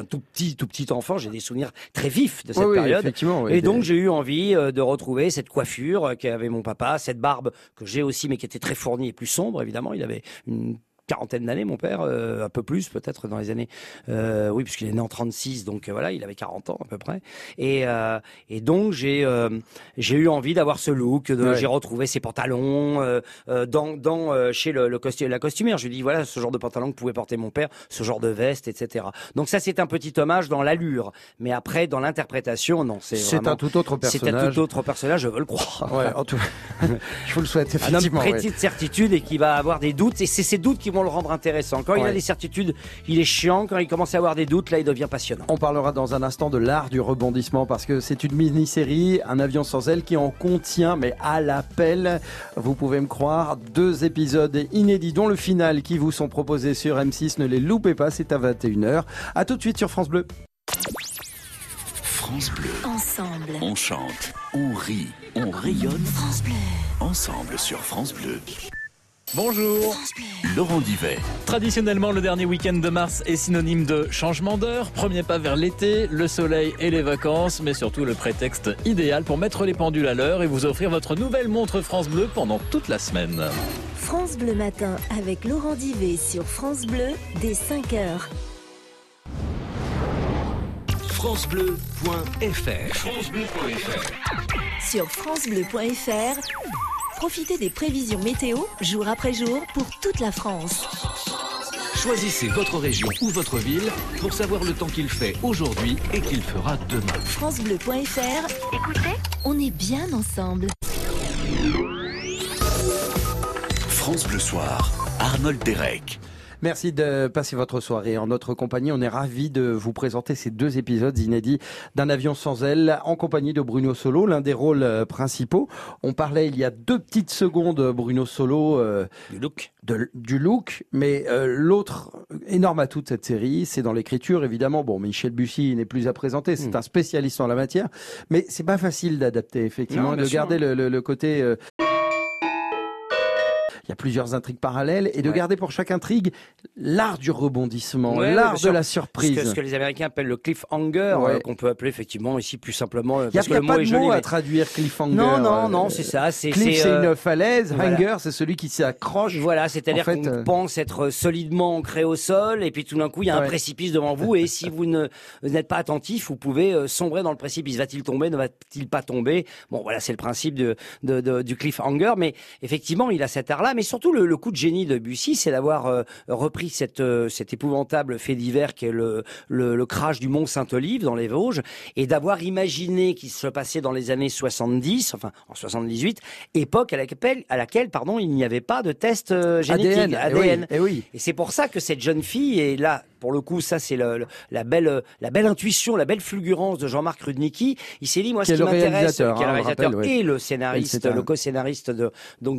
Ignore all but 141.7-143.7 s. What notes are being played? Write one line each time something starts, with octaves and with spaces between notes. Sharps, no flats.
E4 D#5 C#6 D7
D7
E4 G#5 A5
A4
B4 C5 D#5 D6 F#6
D#5 A#6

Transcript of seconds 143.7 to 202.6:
Il y a plusieurs intrigues parallèles et de Ouais. garder pour chaque intrigue l'art du rebondissement, Ouais, l'art bien de la Ce surprise. que, ce que les Américains appellent le cliffhanger, Ouais. euh, qu'on peut appeler effectivement ici plus simplement. Il n'y a, parce que y a le pas mot de joli. mot à traduire cliffhanger. Non, non, euh, non, c'est ça. C'est c'est euh, une falaise. voilà. Hanger, c'est celui qui s'accroche. Voilà, c'est-à-dire fait, qu'on pense être solidement ancré au sol, et puis tout d'un coup, il y a un précipice devant vous, et si vous ne n'êtes pas attentif, vous pouvez sombrer dans le précipice. Va-t-il tomber, ne va-t-il pas tomber? Bon, voilà, c'est le principe de, de, de- du cliffhanger, mais effectivement, il a cet art-là, mais surtout le, le coup de génie de Bussy, c'est d'avoir euh, repris cette, euh, cet épouvantable divers qui est le, le, le crash du Mont Saint-Olive dans les Vosges, et d'avoir imaginé qu'il se passait dans les années 70, enfin en 78, époque à laquelle, à laquelle pardon, il n'y avait pas de test euh, génétique ADN. ADN. Eh oui, eh oui. Et c'est pour ça que cette jeune fille est là pour le coup, ça c'est le, le- la belle, la belle intuition, la belle fulgurance de Jean-Marc Rudnicki. Il s'est dit, moi, ce qui m'intéresse, réalisateur, qui est le hein, réalisateur rappelle, ouais. et le scénariste, Et le co-scénariste de donc